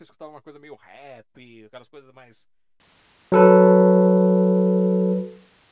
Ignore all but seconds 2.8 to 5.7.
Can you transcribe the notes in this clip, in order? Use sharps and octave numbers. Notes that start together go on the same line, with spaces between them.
F#3 A4 B4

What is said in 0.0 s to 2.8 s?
escutava uma coisa meio rap, aquelas coisas mais.